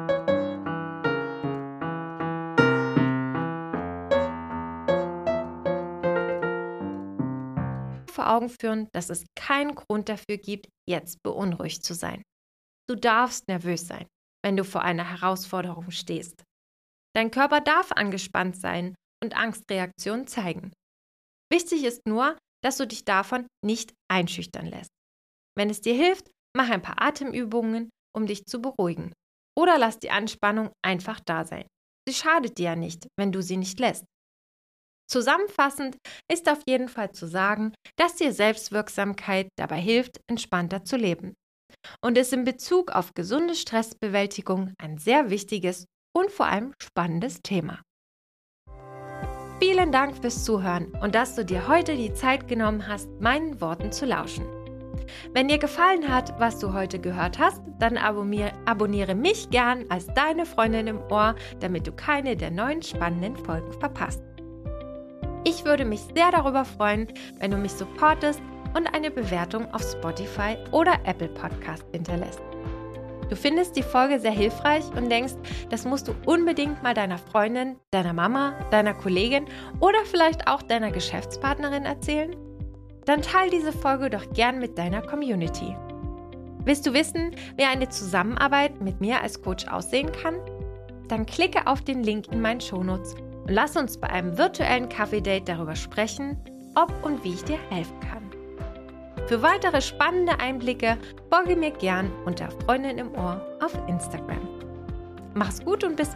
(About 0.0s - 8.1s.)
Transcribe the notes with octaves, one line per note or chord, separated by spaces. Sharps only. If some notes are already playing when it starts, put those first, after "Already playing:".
Already playing: E3
C#5
G2 C#5
E3
C#3 A#4
C#3
E3
E3
C3 A#4
C3
E3
F2
E2 C#5
E2
F3 C#5
E2 E5
F3 C#5
F3 C5
A#4
C5
F3 A#4
G2
C3
C2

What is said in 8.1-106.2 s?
vor Augen führen, dass es keinen Grund dafür gibt, jetzt beunruhigt zu sein. Du darfst nervös sein wenn du vor einer Herausforderung stehst. Dein Körper darf angespannt sein und Angstreaktionen zeigen. Wichtig ist nur, dass du dich davon nicht einschüchtern lässt. Wenn es dir hilft, mach ein paar Atemübungen, um dich zu beruhigen. Oder lass die Anspannung einfach da sein. Sie schadet dir ja nicht, wenn du sie nicht lässt. Zusammenfassend ist auf jeden Fall zu sagen, dass dir Selbstwirksamkeit dabei hilft, entspannter zu leben und ist in Bezug auf gesunde Stressbewältigung ein sehr wichtiges und vor allem spannendes Thema. Vielen Dank fürs Zuhören und dass du dir heute die Zeit genommen hast, meinen Worten zu lauschen. Wenn dir gefallen hat, was du heute gehört hast, dann abonniere mich gern als deine Freundin im Ohr, damit du keine der neuen spannenden Folgen verpasst. Ich würde mich sehr darüber freuen, wenn du mich supportest und eine Bewertung auf Spotify oder Apple Podcast hinterlässt. Du findest die Folge sehr hilfreich und denkst, das musst du unbedingt mal deiner Freundin, deiner Mama, deiner Kollegin oder vielleicht auch deiner Geschäftspartnerin erzählen? Dann teile diese Folge doch gern mit deiner Community. Willst du wissen, wie eine Zusammenarbeit mit mir als Coach aussehen kann? Dann klicke auf den Link in meinen Shownotes und lass uns bei einem virtuellen Kaffee-Date darüber sprechen, ob und wie ich dir helfen kann. Für weitere spannende Einblicke folge mir gern unter Freundin im Ohr auf Instagram. Mach's gut und bis